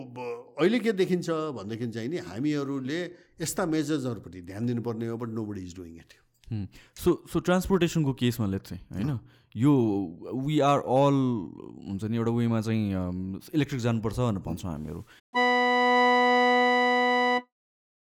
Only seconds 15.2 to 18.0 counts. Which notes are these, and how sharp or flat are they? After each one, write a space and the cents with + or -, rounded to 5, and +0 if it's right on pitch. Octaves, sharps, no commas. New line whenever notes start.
B3 +0 B5 +0